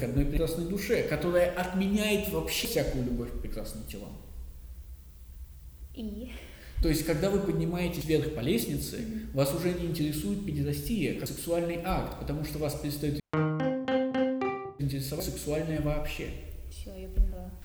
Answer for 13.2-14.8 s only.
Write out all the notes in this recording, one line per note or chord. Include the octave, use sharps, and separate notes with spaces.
D#3
C4
C4
C4
G4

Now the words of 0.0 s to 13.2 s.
одной прекрасной душе, которая отменяет вообще всякую любовь к прекрасным телам. И... То есть, когда вы поднимаетесь вверх по лестнице, вас уже не интересует педерастия как сексуальный акт, потому что вас перестает